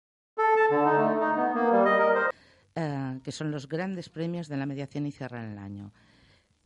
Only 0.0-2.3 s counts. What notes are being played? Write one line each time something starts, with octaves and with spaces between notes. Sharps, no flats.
A4
A5
D3
D#4
A3
D#4
B3
A#3
G3
D#5
A#4
C5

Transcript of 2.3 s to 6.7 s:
eh, que son los grandes premios de la mediación y cierran el año.